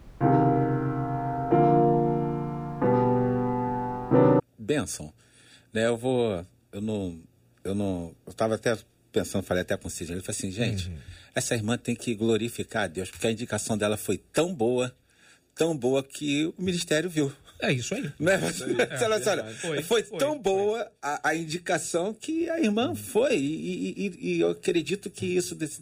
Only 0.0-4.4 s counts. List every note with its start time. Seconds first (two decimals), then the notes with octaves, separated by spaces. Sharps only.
0.21 C#2 C3 D#3
1.51 D3 F3 A#3
2.82 B2 G3 B3
4.11 C3 D#3 F#3 B3 D4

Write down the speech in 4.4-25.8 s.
Benção. Né, eu vou. Eu não. Eu não. Eu estava até pensando, falei até com o Sidney, ele falou assim, gente, uhum. essa irmã tem que glorificar a Deus, porque a indicação dela foi tão boa, tão boa que o ministério viu. É isso aí. Né? É, foi, foi, foi, tão boa a, a, indicação que a irmã uhum. foi. E, e, e, eu acredito que isso